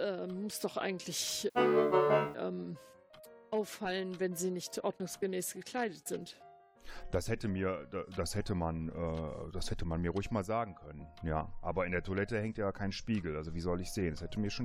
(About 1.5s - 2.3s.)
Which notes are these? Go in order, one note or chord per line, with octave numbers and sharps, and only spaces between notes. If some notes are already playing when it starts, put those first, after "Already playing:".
D2 B3
D3 A3
D3 F#3
D2 G#3